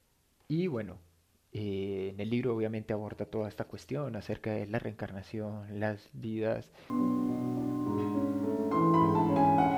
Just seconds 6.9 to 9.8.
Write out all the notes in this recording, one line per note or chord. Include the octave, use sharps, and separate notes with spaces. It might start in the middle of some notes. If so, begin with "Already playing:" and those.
Already playing: B2 B3 D4 C6
F#3
B2
D4
G#2
C#4
A3
E3 C6
B5
G#2
A5
C#4
G#5
F#5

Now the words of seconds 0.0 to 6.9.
Y bueno, eh, en el libro obviamente aborda toda esta cuestión acerca de la reencarnación, las vidas,